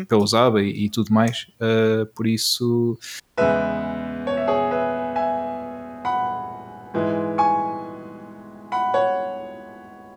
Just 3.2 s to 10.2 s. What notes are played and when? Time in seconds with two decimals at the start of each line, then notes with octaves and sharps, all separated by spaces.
3.38 E2 C#3 G#3 B3 B4 E5
4.27 C#5
4.37 E5
4.48 G#4 C#5
4.71 B4 E5
5.16 E5 G#5
6.05 F#5 B5
6.94 G#2 E3 G#3
7.38 G#5 C#6
8.72 F#5 B5
8.94 C#5 F#5